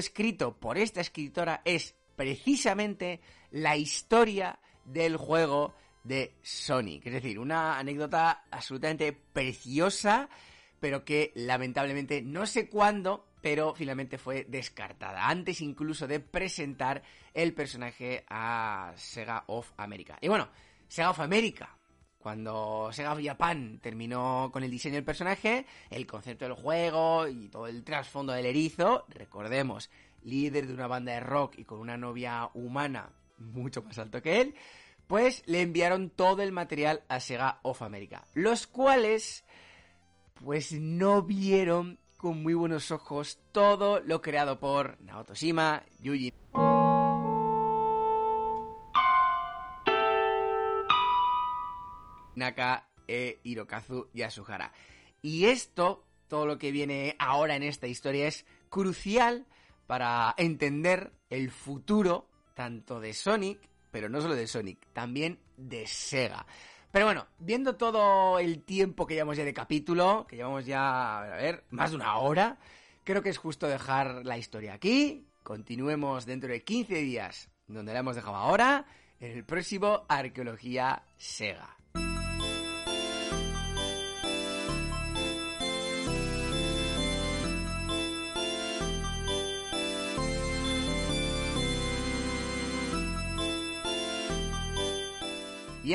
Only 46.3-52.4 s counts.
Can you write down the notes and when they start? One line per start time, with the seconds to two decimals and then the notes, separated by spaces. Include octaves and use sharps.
46.55 E3 A#3 C#4 C6
47.24 A4
48.95 F5 F#5 C6 D6
49.87 G4 A4 E5
50.90 B5 D6 D#6